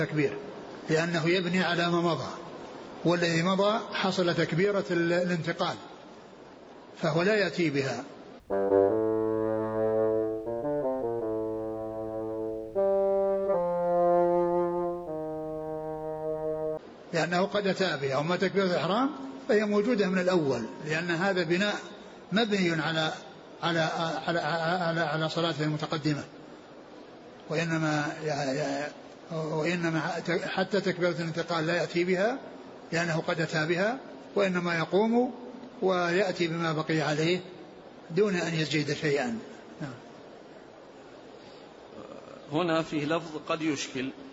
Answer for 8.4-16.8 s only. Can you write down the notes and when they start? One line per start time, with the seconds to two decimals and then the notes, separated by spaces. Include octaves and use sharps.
8.50 G2
8.70 G2
8.88 A2
10.44 A#2
10.62 D3
10.82 C3
11.01 A#2
11.20 A2
12.75 G3
13.47 G3
13.52 F3
15.07 D#3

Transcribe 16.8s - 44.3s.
لأنه قد أتى بها. وما تكبيرة الإحرام فهي موجودة من الأول لأن هذا بناء مبني على على على على, على صلاته المتقدمة. وإنما وإنما حتى تكبيرة الانتقال لا يأتي بها لأنه قد أتى بها وإنما يقوم ويأتي بما بقي عليه دون أن يزيد شيئا. نعم. هنا فيه لفظ قد يشكل.